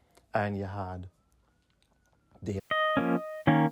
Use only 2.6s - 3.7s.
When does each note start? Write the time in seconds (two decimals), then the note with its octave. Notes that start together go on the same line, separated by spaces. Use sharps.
2.71 D#5
2.97 F3 A#3 C#4
3.47 D#3 A#3 C#4